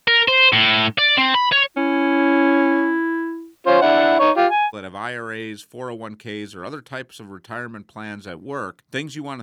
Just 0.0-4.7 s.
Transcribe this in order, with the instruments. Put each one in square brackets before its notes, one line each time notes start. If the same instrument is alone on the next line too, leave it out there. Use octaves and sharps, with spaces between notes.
[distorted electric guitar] A#4
C5
A2
D5
C4
B5
C#5
[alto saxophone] C#4 [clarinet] E4
[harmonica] C#4 F4 C5
D4 E4 F#5
D#4 C#5
F4 G4
G#5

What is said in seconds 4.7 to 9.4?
that have IRAs, 401ks, or other types of retirement plans at work, things you want